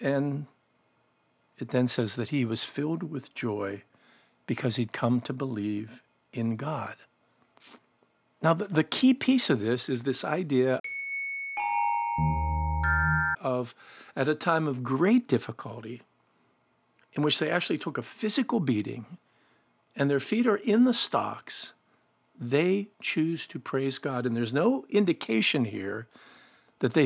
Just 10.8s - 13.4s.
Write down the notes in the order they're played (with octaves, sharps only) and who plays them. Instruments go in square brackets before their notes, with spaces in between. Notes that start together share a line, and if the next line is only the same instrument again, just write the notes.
[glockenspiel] C#7
G#5 A#5
[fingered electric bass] D#2
[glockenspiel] F6 G6 A6